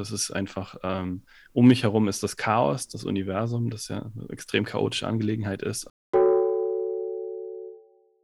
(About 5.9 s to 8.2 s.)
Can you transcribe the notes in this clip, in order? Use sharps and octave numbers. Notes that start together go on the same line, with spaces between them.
F#4 A4 C#5 G5